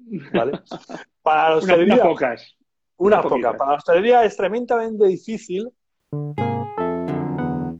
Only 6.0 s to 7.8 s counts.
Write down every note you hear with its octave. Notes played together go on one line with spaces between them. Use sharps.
D3
G#2 C3 A#3 G#4
F2 A4 E5
F#2 D3
E2 B3 F#5